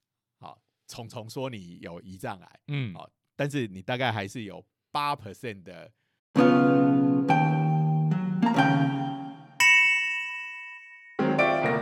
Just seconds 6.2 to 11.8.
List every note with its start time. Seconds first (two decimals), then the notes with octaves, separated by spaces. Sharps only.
6.36 B1 C#3 B3 F4
7.28 D#2 G5
8.11 F#3
8.42 A#3 A#5
8.54 D#2 C#3 G5
9.60 B5 A#6 C#7 E7 F#7
11.19 D#3 F#3 G#3 C4
11.38 F4 D5 E5 G5 C#6 D7
11.62 G1 C2 A#3 A#6